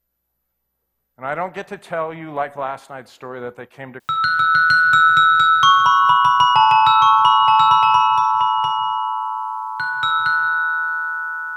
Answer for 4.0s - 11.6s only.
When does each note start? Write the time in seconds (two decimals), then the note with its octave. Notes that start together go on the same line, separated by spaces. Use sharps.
4.09 E6
4.24 F#6
4.39 E6
4.55 F#6
4.70 F#6
4.93 E6
5.17 E6
5.40 E6
5.63 C#6
5.86 B5
6.09 B5
6.25 B5
6.40 B5
6.56 A5
6.71 A5
6.87 E6
7.02 C#6
7.25 B5
7.48 A5
7.60 E6
7.71 B5
7.83 A5
7.94 B5
8.18 B5
8.41 B5
8.64 B5
9.80 F#6
10.03 E6
10.26 F#6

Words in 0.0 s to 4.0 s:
And I don't get to tell you, like last night's story, that they came to